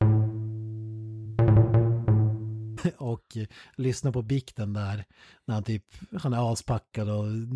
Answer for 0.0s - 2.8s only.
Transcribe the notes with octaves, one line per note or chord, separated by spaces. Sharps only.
A2
A#2
A2
A#2
A#2
A2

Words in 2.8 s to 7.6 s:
och lyssnar på bikten där. När han typ, han är aspackad och